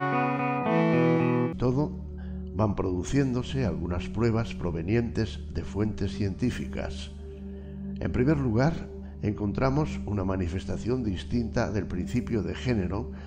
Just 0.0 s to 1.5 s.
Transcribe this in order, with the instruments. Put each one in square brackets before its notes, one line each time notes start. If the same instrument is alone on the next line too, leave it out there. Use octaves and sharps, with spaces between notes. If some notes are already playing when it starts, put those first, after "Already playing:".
Already playing: [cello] C#3 [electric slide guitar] F#4
[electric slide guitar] B3
B3
[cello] E3 [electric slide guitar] A3
[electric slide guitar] B2
B2